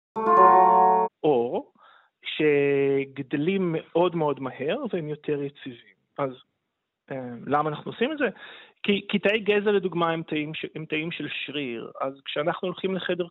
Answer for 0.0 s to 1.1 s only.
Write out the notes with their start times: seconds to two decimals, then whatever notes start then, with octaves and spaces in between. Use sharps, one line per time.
0.16 A3
0.26 F4
0.37 F#3